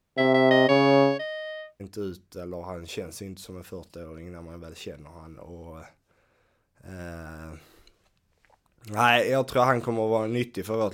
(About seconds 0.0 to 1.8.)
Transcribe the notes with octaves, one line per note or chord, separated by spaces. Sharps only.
C3 E5
E5
D#5
C#3 C#5
D#5